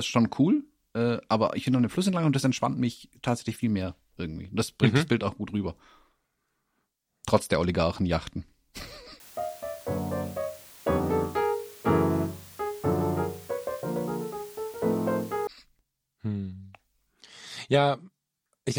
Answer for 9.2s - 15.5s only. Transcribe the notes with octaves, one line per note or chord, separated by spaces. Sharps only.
D#5 F5
D5 E5
F#2 D3 F#3 A#3 B4 C#5
C5 D5
C#5 D#5
F2 D3 G3 B3 D#4 B4 C#5
A4
G#4 A#4
F#2 C#3 E3 A3 G#4 A#4
G#4
F#2 D3 F3 A4
A4
G#4 A#4
B4 C#5
C5 D5
D3 F3 A#3 A#4 C5
B4 C#5
G#4 A#4
A4
G#4
A4
A#4
A2 F3 A3 C4 D#4 A4 B4
A#4 C5
G#4 A#4